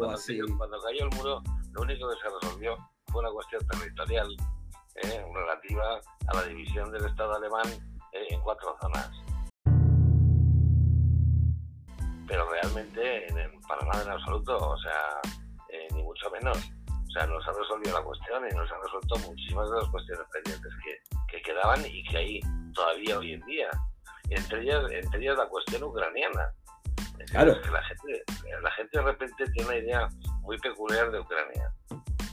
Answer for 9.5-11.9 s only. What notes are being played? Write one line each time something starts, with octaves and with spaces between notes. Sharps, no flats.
E2 A#2 D3